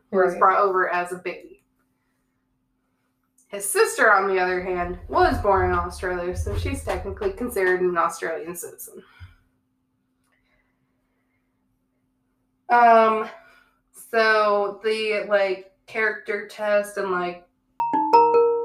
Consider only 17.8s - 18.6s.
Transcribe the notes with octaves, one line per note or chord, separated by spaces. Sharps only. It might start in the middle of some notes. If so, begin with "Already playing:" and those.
Already playing: A#5
D#4
A#4 A#5
A#4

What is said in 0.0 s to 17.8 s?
He was brought over as a baby. His sister, on the other hand, was born in Australia, so she's technically considered an Australian citizen. Um, so the like character test and like